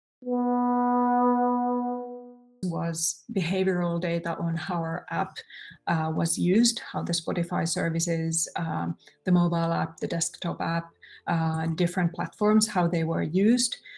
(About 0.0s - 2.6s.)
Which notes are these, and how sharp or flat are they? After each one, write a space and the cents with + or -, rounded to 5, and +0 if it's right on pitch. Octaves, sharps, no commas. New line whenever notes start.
B3 -10